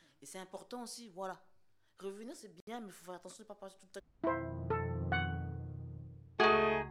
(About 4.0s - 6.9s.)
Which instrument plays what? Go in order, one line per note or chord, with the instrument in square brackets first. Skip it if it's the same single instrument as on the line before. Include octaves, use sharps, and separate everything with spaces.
[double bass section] F2 B2 D#3 [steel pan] E4 C5
[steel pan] A4
F#5
[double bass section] C#2 [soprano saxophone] A3 [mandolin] D#4 G#4 [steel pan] F#4